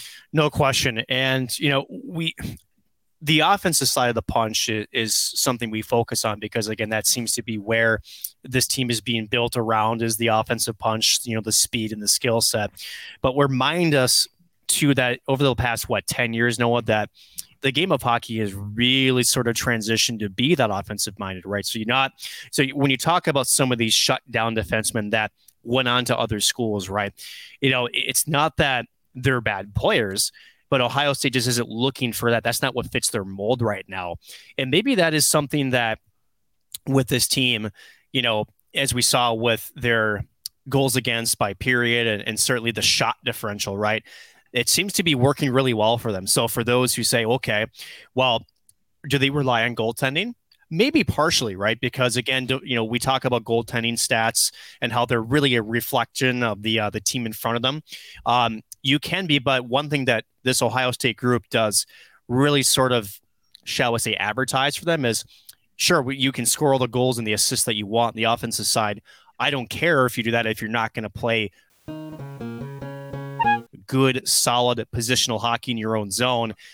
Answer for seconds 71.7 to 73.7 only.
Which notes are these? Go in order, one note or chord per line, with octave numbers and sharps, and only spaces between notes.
D#3 D#4
D#4
C#3 C#4
A#2 A#3
C#3 C#4
C#3 C#4
C#3 C#4
A#5
A#2 A#3 G#5